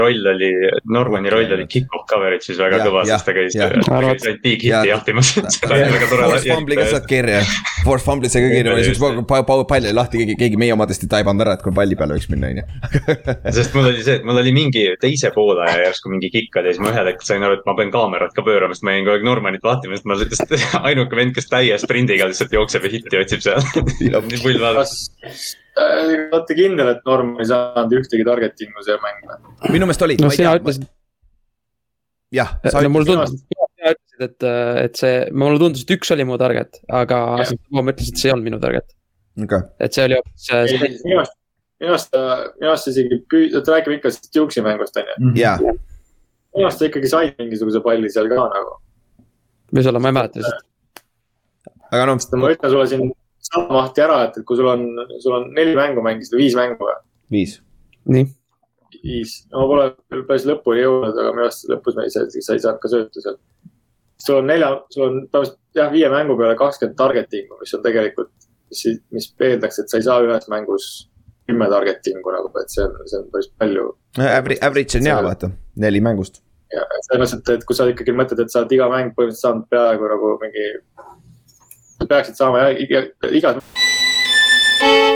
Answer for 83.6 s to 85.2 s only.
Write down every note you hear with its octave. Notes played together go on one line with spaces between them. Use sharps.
B6
A6
C#4 A4